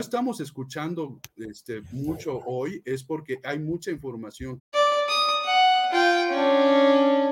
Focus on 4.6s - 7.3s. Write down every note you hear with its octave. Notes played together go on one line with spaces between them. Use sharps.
D5
D#6
F#5
F4 G5
C#4 D4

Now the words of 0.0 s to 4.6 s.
estamos escuchando este, mucho hoy, es porque hay mucha información